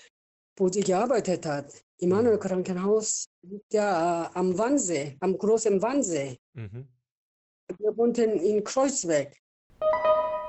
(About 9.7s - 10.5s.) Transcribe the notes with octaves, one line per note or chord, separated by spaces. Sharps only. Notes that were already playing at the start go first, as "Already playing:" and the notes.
D#5
B5
D#5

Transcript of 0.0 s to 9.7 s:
wo sie gearbeitet hat, Immanuel Mhm. Krankenhaus liegt ja äh, am Wannsee, am großen Wannsee. Mhm. Wir wohnten in Kreuzberg.